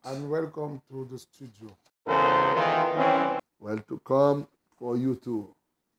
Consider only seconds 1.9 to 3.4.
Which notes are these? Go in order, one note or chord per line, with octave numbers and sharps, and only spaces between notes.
G#1 E2 C#3 A4 A#4 C5
D#3 E3 F4
C2 E3 C4 C#4